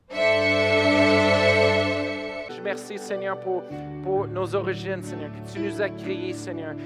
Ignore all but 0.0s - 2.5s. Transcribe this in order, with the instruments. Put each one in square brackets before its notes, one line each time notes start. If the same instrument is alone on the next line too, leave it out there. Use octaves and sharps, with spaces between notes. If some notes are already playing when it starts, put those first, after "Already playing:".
[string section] G2 D4 A4 C5 E5 C#7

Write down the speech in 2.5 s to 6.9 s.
je remercie, Seigneur, pour, pour nos origines, Seigneur, que tu nous as créés, Seigneur.